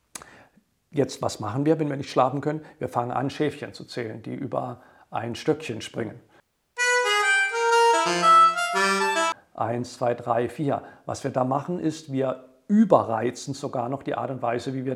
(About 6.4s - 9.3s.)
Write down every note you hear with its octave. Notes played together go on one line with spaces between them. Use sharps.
B4
G#4
G5
A#4
A#4
E4
F3
E5
F5
G3
A5
E4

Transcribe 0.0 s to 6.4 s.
Jetzt, was machen wir, wenn wir nicht schlafen können? Wir fangen an, Schäfchen zu zählen, die über ein Stöckchen springen.